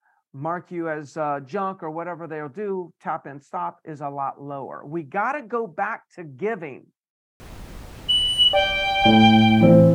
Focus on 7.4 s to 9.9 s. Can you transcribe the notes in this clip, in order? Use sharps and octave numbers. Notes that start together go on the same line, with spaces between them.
F#7
D5 G5
A2
E3 C4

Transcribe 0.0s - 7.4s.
mark you as uh, junk or whatever they'll do, tap and stop is a lot lower. We got to go back to giving